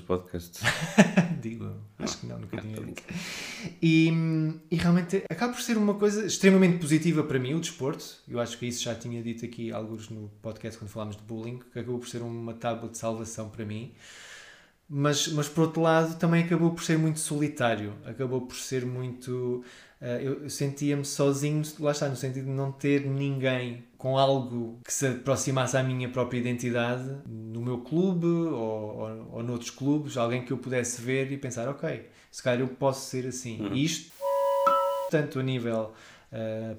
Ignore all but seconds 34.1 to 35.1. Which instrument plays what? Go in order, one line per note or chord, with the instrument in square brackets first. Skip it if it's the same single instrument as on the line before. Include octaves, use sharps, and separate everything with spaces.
[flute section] C#5 A#5 B5
[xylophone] E6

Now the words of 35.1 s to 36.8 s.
tanto a nível eh,